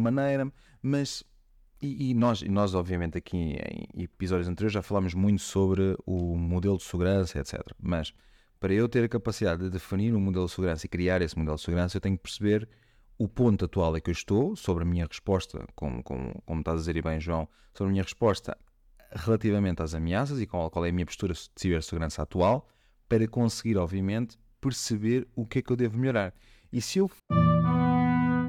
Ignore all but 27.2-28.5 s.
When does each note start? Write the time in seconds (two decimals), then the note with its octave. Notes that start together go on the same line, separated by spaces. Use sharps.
27.30 F2 A#2 E3 D5
27.64 B3